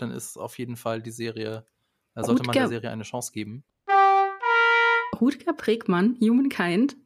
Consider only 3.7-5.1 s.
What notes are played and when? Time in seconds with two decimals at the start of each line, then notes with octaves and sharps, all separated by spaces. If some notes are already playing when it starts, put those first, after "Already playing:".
3.89 G4
4.43 A#4 B5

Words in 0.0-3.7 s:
dann ist auf jeden Fall die Serie, da sollte Rutger, man der Serie eine Chance geben.